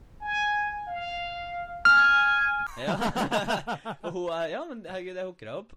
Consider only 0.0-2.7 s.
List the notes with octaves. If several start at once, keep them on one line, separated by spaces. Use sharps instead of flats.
G#5
F5
G#5 F6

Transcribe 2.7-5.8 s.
ja. er, ja, men herregud, jeg deg opp.